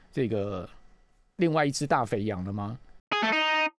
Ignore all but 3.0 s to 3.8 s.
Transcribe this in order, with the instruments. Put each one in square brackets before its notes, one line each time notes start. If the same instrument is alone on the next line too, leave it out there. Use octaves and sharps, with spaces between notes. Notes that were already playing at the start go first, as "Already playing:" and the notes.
[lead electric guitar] G#4
A3
D#4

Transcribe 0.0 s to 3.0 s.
这个另外一只大肥羊了吗？